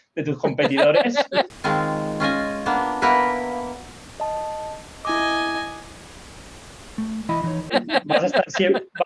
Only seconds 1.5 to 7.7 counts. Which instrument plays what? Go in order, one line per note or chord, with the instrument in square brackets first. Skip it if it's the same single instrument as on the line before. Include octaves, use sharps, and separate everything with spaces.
[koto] D#3 G#3 C4 F4
C#4 F4 D#5 G#5
A#3 B3 D4
A#3 B3 E4 A#4 B4
[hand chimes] D#5 A5
[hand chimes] E4 D6 [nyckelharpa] D#5 G#5
[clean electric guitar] A3
E3 E4 D#5 B5
E3 D#4 E4 C#5